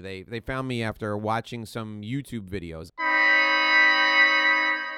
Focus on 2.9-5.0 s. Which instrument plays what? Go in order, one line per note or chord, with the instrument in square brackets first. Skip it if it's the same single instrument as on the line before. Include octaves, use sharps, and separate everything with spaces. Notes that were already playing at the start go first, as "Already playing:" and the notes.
[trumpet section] C4 D#4 C#5 B5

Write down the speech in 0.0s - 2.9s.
They they found me after watching some YouTube videos.